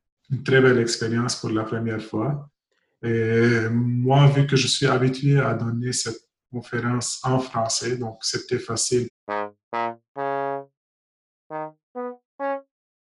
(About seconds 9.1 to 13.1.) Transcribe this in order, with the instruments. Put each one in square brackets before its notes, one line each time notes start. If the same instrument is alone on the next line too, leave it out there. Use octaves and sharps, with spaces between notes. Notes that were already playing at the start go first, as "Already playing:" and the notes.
[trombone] G#2
A#2
C#3
D#3
B3
C#4